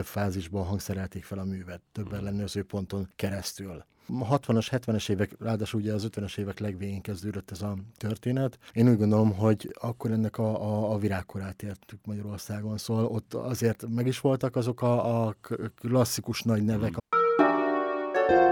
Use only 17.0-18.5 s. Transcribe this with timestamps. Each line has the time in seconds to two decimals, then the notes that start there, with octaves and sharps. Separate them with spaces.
17.13 A#4 E6
17.39 D4 F#4 G4 A#4 D5 E5
18.14 F#4 A4 C#5
18.29 F4 A#4 C5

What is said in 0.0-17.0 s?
fázisban hangszerelték fel a művet, több hmm. ellenőrző ponton keresztül. A 60-as, 70-es évek, ráadásul ugye az 50-es évek legvégén kezdődött ez a történet. Én úgy gondolom, hogy akkor ennek a, a, a virágkorát értük Magyarországon, szóval ott azért meg is voltak azok a, a klasszikus nagy nevek, hmm.